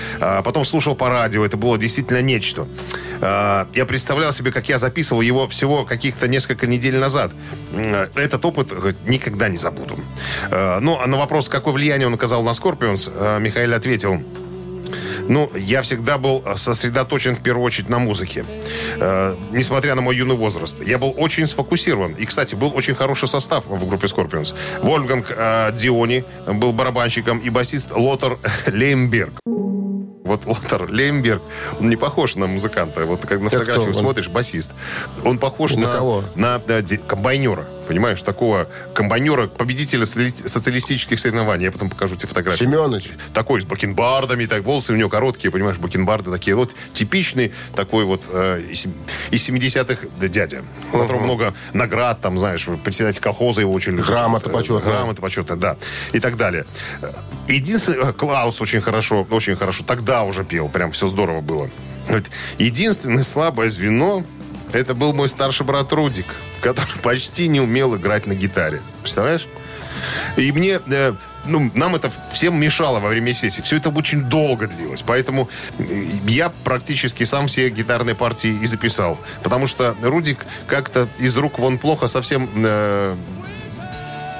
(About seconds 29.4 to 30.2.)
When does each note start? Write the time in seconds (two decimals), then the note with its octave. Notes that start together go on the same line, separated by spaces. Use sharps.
29.46 A#3
29.52 G#4
29.57 G3